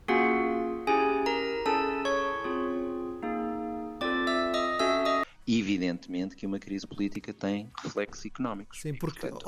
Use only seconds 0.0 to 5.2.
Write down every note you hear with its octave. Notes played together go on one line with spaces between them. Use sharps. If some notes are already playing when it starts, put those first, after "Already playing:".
A#3 C#4 F4 F#4 G#4 F#5
C#4 E4 G4 G#4 G#5
A#4 A#5
C#4 E4 G#4 A4 A5
C#5 C#6
C4 F4 G#4
A#3 D#4 G#4
C4 F4 A4 D5 D6
E5 E6
D#5 D#6
C#4 F#4 A4 E5 E6
D#5 D#6